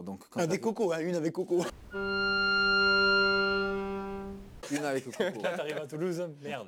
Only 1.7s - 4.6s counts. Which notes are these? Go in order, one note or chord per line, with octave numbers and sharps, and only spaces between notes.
G3 F6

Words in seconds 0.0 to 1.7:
Donc, quand avec Coco, hein, une avec Coco.